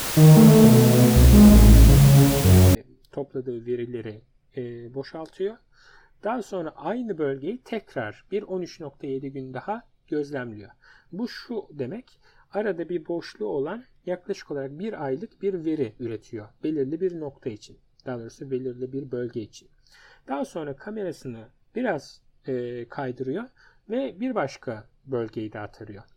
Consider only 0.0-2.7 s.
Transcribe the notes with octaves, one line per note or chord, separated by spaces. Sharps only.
D#3
A3
B2
C2
G#3
A1
C#3
F#2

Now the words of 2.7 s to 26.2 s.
topladığı verileri e, boşaltıyor. Daha sonra aynı bölgeyi tekrar bir 13.7 gün daha gözlemliyor. Bu şu demek arada bir boşluğu olan yaklaşık olarak bir aylık bir veri üretiyor belirli bir nokta için. Daha doğrusu belirli bir bölge için. Daha sonra kamerasını biraz e, kaydırıyor ve bir başka bölgeyi daha tarıyor.